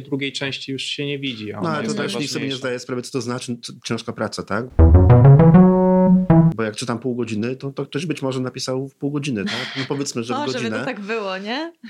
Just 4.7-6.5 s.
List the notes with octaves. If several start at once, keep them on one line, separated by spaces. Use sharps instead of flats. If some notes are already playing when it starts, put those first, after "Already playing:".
E2
F#2
B2
C#3
E3
F#3
E3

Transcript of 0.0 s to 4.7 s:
drugiej części już się nie widzi. no ale to też nikt sobie nie zdaje sprawy, co to znaczy ciężka praca, tak?